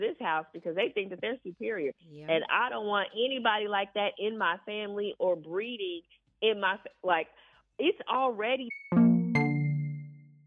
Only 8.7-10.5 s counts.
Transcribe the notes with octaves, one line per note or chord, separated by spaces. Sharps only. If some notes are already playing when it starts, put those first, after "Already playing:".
Already playing: C#7
F3 A#3
D3 C7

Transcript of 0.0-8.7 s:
this house because they think that they're superior." Yeah. And I don't want anybody like that in my family or breeding in my like. It's already